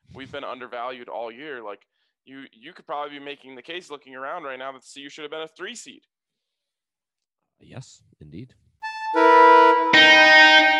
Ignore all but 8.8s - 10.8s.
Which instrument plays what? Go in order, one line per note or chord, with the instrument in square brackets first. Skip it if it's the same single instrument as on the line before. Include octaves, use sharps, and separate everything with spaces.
[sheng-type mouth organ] A5
E4 A#4 B4
[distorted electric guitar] D#4 [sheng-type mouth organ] G5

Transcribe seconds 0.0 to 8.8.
We've been undervalued all year. Like you, you could probably be making the case looking around right now that CU should have been a three seed. Yes, indeed.